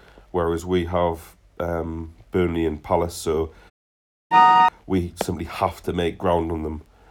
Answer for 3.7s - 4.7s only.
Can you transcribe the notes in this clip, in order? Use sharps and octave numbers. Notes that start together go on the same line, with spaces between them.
F#5 A#5 D#6